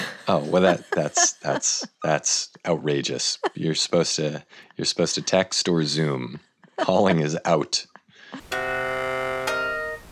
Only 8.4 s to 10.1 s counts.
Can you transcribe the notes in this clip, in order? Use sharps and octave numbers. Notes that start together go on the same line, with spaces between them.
C3 F#4
A#4 D#5